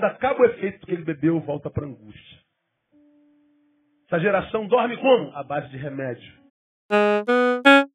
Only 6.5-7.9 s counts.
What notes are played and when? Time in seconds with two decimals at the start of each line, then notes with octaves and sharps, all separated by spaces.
6.92 G#3
7.28 B3
7.66 C#4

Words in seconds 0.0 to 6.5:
acaba o efeito que ele bebeu, volta para a angústia. Essa geração dorme como? À base de remédio.